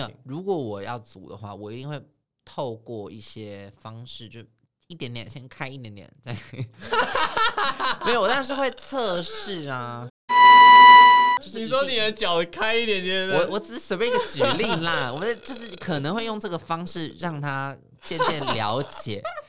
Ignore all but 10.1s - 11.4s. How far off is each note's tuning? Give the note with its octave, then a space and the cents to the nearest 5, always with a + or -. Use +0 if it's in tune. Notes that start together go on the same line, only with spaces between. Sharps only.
B5 -5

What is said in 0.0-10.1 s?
没有，如果我要组的话，我一定会透过一些方式就。一点点，先开一点点， 再没有，我当然是会测试啊。